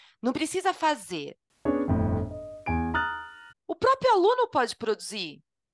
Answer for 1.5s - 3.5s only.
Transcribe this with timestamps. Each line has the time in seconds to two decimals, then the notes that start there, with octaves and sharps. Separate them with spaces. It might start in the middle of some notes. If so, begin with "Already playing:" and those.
1.65 B3 C#4 D4 G#4 C#5
1.88 G1 F2 A2
2.31 D#5
2.66 E2 G#5 D7
2.94 A#5 D#6 F6 F#6 A6